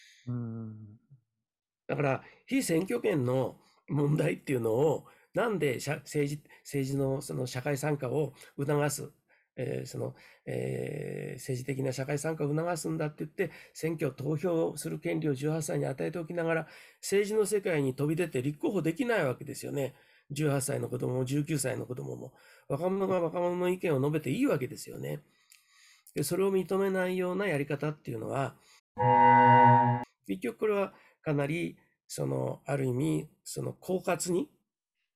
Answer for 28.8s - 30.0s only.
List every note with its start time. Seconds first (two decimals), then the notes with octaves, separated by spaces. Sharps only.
29.00 B2 B4 G#5 A#5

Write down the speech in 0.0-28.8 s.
うんだから、非選挙権の問題っていうのを、なんで政治、政治のその社会参加を促す、えー、その、えー、政治的な社会参加を促すんだって言って、選挙投票する権利を18歳に与えておきながら、政治の世界に飛び出て立候補できないわけですよね。18歳の子供も19歳の子供も。若者が若者の意見を述べていいわけですよね。でそれを認めないようなやり方っていうのは、